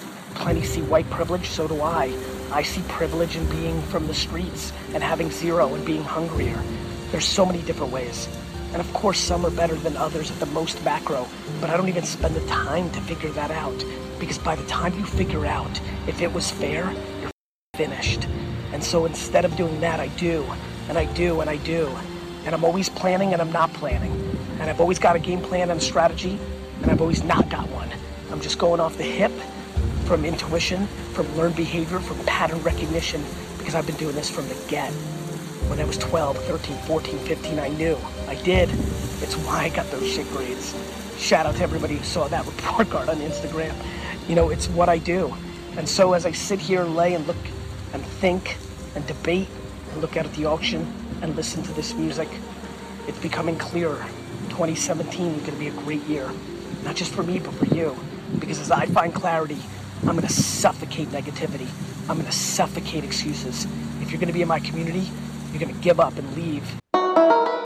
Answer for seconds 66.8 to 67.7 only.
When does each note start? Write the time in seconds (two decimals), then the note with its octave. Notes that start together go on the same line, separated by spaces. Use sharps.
66.94 F#4
67.16 E4
67.30 A#4
67.46 B4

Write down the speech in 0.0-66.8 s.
Plenty see white privilege, so do I. I see privilege in being from the streets and having zero and being hungrier. There's so many different ways. And of course, some are better than others at the most macro, but I don't even spend the time to figure that out. Because by the time you figure out if it was fair, you're finished. And so instead of doing that, I do, and I do, and I do. And I'm always planning and I'm not planning. And I've always got a game plan and strategy, and I've always not got one. I'm just going off the hip from intuition, from learned behavior, from pattern recognition, because I've been doing this from the get. When I was 12, 13, 14, 15, I knew. I did. It's why I got those shit grades. Shout out to everybody who saw that report card on Instagram. You know, it's what I do. And so as I sit here and lay and look and think and debate and look out at the auction and listen to this music, it's becoming clearer. 2017 is going to be a great year, not just for me, but for you. Because as I find clarity, I'm going to suffocate negativity. I'm going to suffocate excuses. If you're going to be in my community, you're going to give up and leave